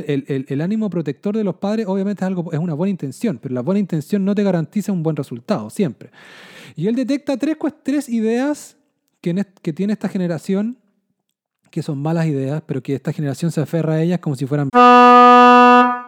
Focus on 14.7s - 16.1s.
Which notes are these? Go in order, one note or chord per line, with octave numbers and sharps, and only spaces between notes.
B3